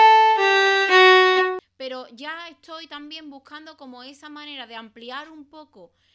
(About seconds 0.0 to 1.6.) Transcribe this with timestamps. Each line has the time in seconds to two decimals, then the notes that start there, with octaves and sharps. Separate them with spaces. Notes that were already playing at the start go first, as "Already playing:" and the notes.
Already playing: A4
0.38 G4
0.90 F#4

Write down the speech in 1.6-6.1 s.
pero ya estoy también buscando como esa manera de ampliar un poco